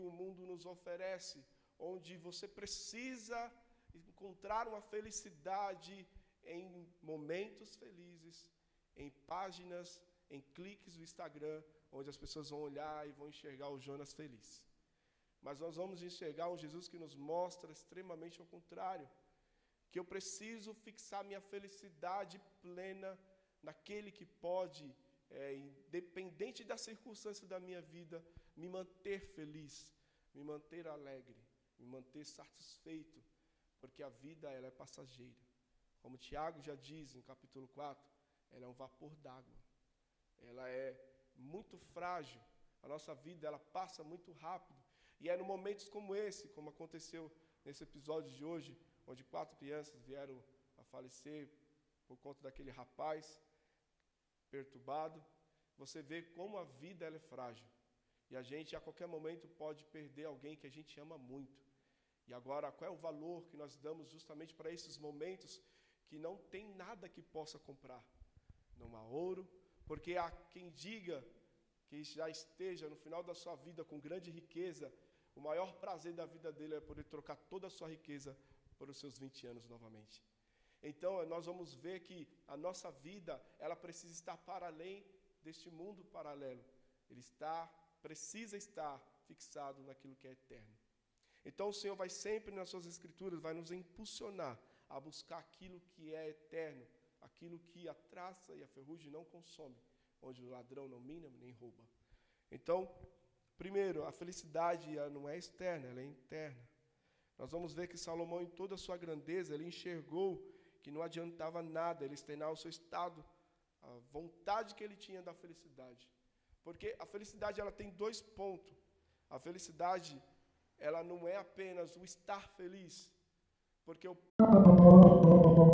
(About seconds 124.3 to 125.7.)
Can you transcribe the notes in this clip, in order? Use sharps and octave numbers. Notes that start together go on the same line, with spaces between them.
A3
G3
F3
F3
F#3
F3
E3
F3
E3
E3